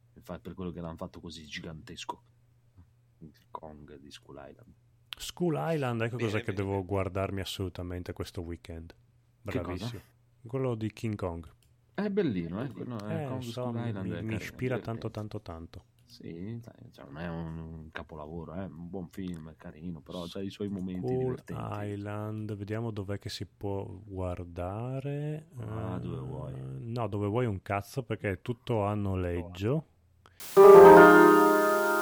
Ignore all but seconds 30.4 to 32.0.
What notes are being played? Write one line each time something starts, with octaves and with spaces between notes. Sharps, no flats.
G3
G#3
F3
D#4
F4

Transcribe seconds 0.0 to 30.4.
Infatti per quello che l'hanno fatto così gigantesco. Il Kong di Skull Island. School Island, ecco Bene, cosa che bene. devo guardarmi assolutamente questo weekend. Bravissimo. Quello di King Kong. È bellino, eh? Quello è Eh, Kong so, Skull mi, Island. mi- mi ispira tanto tanto tanto. Sì, cioè, non è un, capolavoro, è un buon film, è carino, però ha i suoi momenti School divertenti. Island, vediamo dov'è che si può guardare. Ah, Eh, dove vuoi. No, dove vuoi un cazzo perché è tutto a noleggio.